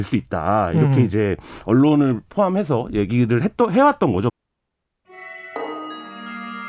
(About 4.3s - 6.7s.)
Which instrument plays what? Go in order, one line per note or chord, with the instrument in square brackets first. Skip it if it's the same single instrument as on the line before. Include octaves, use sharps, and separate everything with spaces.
[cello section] F#4 E5
[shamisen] D#3 [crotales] D#6
[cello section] G3 A#3 [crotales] G#6
[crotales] D6 F6 C7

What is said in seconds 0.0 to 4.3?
수 있다 이렇게 음. 이제 언론을 포함해서 얘기 를 했던 해왔던 거죠.